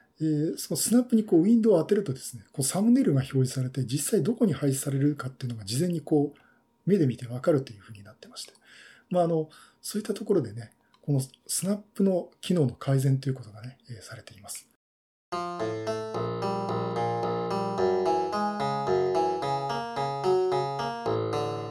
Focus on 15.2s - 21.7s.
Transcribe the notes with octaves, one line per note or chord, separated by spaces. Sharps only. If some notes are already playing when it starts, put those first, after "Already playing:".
F3
A2
A3
A#1
G3
A#1
A#2
A#1
G3
F#2
E3
G#3
C#3
F#2
E3
C#3
A#3
C#3
F#3
C#3
A#3
A1
D3